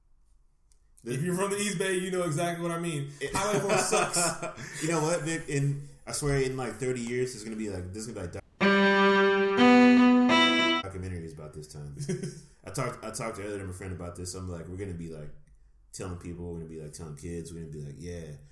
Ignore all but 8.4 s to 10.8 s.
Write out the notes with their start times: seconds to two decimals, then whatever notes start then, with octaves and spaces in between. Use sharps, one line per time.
8.61 G3
9.57 B3
10.29 E4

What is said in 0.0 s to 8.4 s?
If you're from the East Bay, you know exactly what I mean. Highway 4 sucks. you know what, Vic? In I swear, in like thirty years, there's gonna be like there's gonna be like